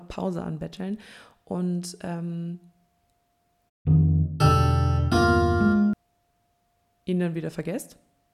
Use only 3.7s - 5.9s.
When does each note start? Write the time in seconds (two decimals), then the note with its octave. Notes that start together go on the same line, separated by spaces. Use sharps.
3.87 F2 D#3
4.40 E2 B2 D3 G3 A4
5.12 G1 E2 A#3 B3 F4
5.60 G#3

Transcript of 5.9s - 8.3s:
ihn dann wieder vergesst,